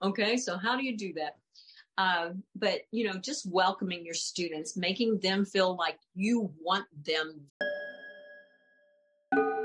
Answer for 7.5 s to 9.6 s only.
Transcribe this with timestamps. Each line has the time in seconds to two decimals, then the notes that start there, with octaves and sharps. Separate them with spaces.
7.61 D5
9.32 C#4 A4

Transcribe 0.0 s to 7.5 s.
Okay. So how do you do that? Uh, but you know, just welcoming your students, making them feel like you want them